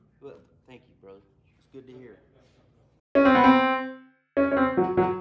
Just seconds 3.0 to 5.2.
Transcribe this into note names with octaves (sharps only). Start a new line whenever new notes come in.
C#4
C4
B3
C4
C#4
C#4
C4
F#3
F#3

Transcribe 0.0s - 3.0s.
Well, thank you, brother. It's good to hear.